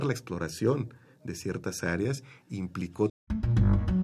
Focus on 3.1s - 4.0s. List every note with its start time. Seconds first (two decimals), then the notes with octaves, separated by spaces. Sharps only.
3.30 A3
3.43 A#2
3.57 G1
3.73 D#2
3.88 F#3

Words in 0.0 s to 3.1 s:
la exploración de ciertas áreas, implicó